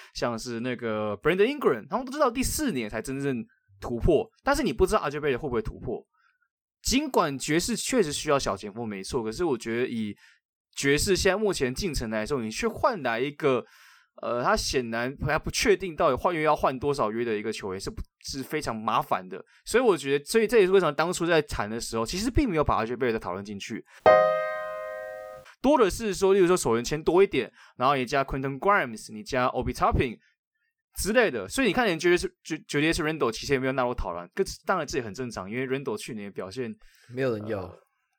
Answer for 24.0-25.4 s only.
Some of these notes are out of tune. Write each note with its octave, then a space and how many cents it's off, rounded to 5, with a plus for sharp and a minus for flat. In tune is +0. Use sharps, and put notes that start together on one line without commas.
C5 +0 D#5 +0 F#5 +0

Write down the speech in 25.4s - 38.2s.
多的是说，例如说首轮签多一点，然后你加 Quentin Grimes，你加 Obi Toppin。之类的。所以你看，连绝对是绝绝对是 Randle 其实也没有纳入讨论，这当然这也很正常，因为 Randle 去年的表现 没有人要，